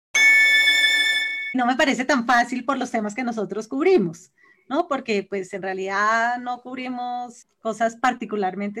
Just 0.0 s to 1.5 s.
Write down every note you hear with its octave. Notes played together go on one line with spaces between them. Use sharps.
A6 C#7